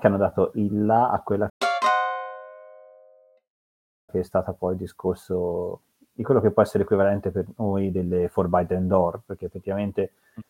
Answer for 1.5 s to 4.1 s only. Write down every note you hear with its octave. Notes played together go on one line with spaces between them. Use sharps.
C#5 D5 F5
C5 D#5 F#5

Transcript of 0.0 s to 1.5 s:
che hanno dato il là a quella